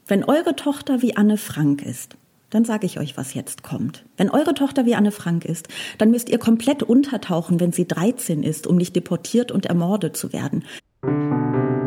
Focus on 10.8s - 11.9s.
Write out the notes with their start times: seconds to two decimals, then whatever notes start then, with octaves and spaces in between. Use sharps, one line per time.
11.03 C3
11.08 D3
11.31 B2
11.53 C3